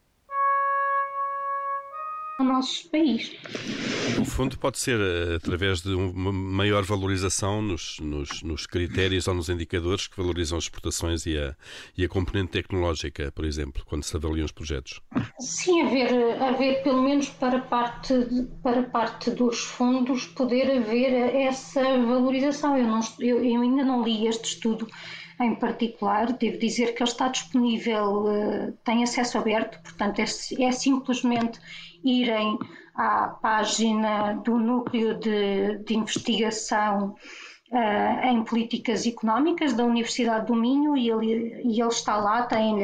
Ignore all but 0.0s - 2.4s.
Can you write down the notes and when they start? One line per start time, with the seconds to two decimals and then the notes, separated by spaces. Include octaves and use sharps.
0.30 C#5
1.12 C#5
1.93 D#5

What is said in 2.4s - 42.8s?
o nosso país. No fundo, pode ser eh, através de uma maior valorização nos, nos, nos, critérios ou nos indicadores que valorizam as exportações e a, e a componente tecnológica, por exemplo, quando se avaliam os projetos. Sim, haver, haver pelo menos para parte, para parte dos fundos, poder haver essa valorização. Eu, não, eu, eu ainda não li este estudo em particular, devo dizer que ele está disponível, uh, tem acesso aberto, portanto é, é, simplesmente irem à página do Núcleo de, de Investigação uh, em Políticas Económicas da Universidade do Minho e ele, e ele está lá, têm